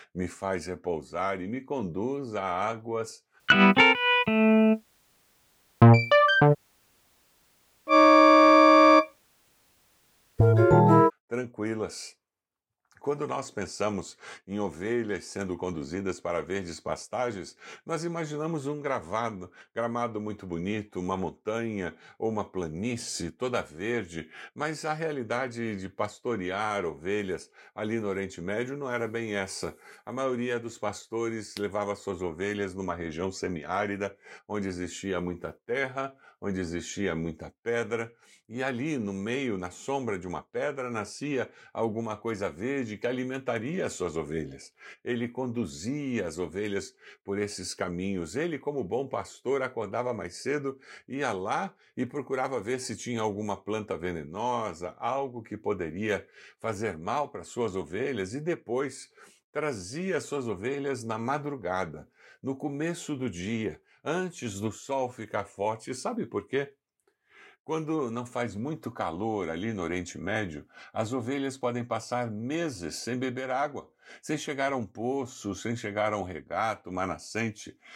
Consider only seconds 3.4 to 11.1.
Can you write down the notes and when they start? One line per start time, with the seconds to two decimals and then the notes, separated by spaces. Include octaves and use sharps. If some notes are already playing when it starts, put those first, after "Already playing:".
3.50 G3 B3 E4 F#6
3.77 C4 A4 A#4
3.95 B4
4.28 A3
5.82 A#2
5.94 D7
6.11 D5
6.28 G6
6.41 D3
7.89 D#4 C#5 D6
10.40 A2 A#4
10.56 F4 F#4 G#4 C#5
10.71 A#2 D#3 G3 G#4 A5
10.87 E4 G#4 A#4 B5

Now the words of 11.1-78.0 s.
tranquilas. Quando nós pensamos em ovelhas sendo conduzidas para verdes pastagens, nós imaginamos um gravado, gramado muito bonito, uma montanha ou uma planície toda verde, mas a realidade de pastorear ovelhas ali no Oriente Médio não era bem essa. A maioria dos pastores levava suas ovelhas numa região semiárida, onde existia muita terra, onde existia muita pedra, e ali no meio, na sombra de uma pedra, nascia alguma coisa verde que alimentaria as suas ovelhas. Ele conduzia as ovelhas por esses caminhos. Ele, como bom pastor, acordava mais cedo, ia lá e procurava ver se tinha alguma planta venenosa, algo que poderia fazer mal para suas ovelhas e depois trazia as suas ovelhas na madrugada, no começo do dia, antes do sol ficar forte. Sabe por quê? Quando não faz muito calor ali no Oriente Médio, as ovelhas podem passar meses sem beber água, sem chegar a um poço, sem chegar a um regato, uma nascente,